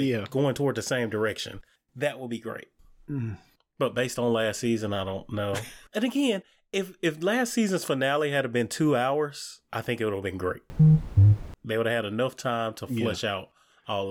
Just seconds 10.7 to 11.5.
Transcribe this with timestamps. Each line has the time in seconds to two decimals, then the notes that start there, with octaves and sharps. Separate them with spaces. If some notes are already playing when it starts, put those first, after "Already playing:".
10.79 D#3
11.17 G2
11.24 G#2